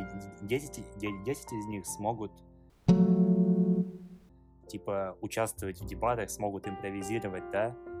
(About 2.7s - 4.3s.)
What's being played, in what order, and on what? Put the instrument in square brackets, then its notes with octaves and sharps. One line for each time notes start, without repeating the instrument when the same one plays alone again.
[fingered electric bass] F3 F#3 A3